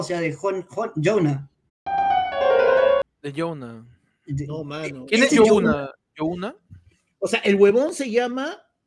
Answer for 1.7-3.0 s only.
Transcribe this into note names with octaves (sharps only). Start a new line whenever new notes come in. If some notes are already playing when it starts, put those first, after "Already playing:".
G5
G5
F#5
C#5
C5
A#4
B4
C5
C#5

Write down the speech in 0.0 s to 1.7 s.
O sea, de Jon, Jon- Jonah.